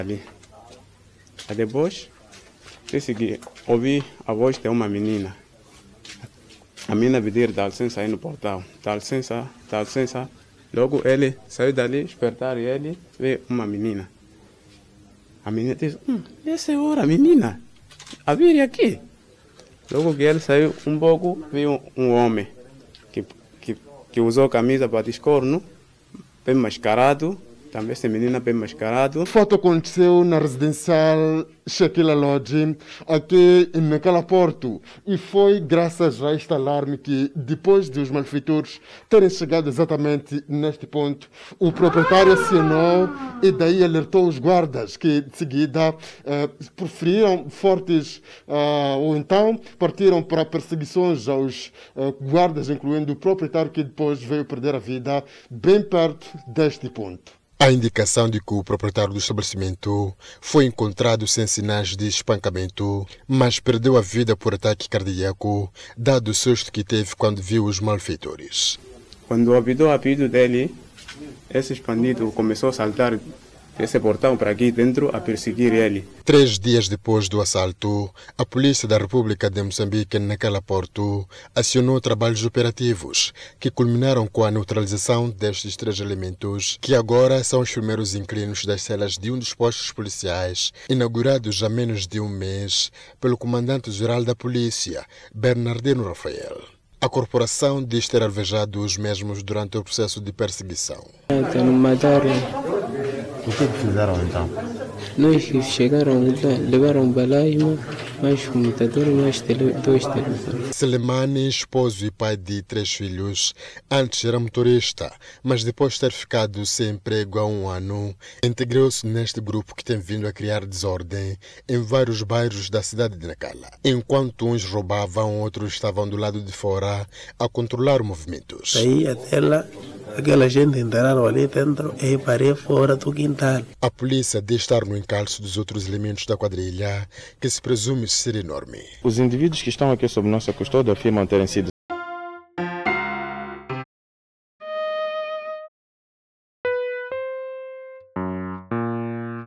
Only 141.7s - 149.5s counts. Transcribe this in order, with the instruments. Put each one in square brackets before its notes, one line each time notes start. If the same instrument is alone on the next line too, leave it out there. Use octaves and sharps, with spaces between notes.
[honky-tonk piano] F4
F3
C#2 F4 F#4 A#5 C7
C3
[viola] D#5
[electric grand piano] B4
C5
F#2
A#2